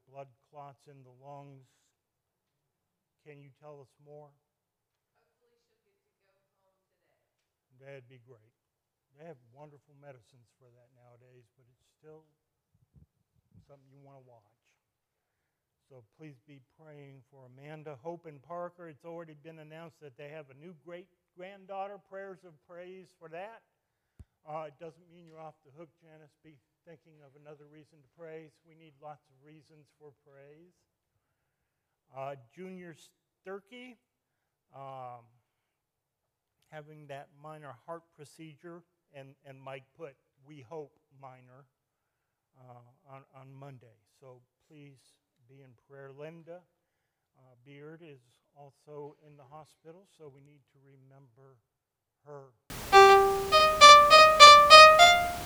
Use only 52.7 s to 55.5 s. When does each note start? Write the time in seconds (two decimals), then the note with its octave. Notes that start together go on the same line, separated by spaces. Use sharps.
52.93 G4
53.52 D#5
53.81 D5
54.11 D#5
54.40 D5
54.71 D#5
54.99 F5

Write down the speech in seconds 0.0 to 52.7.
blood clots in the lungs. Can you tell us more? That'd be great. They have wonderful medicines for that nowadays, but it's still something you want to watch. So please be praying for Amanda, Hope, and Parker. It's already been announced that they have a new great granddaughter. Prayers of praise for that. Uh, it doesn't mean you're off the hook, Janice. Be thinking of another reason to praise. We need lots of reasons for praise. Uh, Junior Sturkey. Um, having that minor heart procedure, and, and Mike put, we hope, minor, uh, on, on Monday. So please be in prayer. Linda uh, Beard is also in the hospital, so we need to remember her